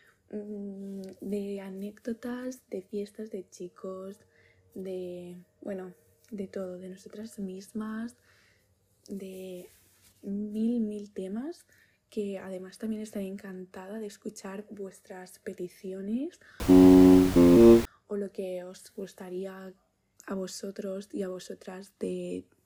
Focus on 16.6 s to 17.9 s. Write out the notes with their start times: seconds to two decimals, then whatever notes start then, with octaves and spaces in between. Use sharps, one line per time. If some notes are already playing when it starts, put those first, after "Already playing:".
16.69 F#2
17.35 F2
17.56 A#2